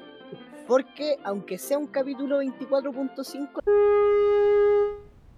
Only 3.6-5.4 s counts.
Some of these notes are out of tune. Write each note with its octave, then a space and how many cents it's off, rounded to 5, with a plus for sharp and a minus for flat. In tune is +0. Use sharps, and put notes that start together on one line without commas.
G#4 -15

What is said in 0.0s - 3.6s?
Porque, aunque sea un capítulo 24.5,